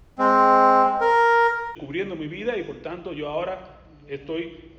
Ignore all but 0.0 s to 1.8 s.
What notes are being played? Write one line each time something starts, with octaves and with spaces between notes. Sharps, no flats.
G#3 C4
A#4